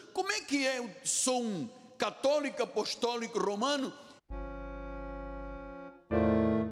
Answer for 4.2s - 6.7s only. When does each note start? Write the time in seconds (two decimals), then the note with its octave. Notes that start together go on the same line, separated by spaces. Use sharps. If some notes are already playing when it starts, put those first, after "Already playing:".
4.30 G1 F3 C#4
6.11 E2 A2 D#3 A3 F4 C5 D5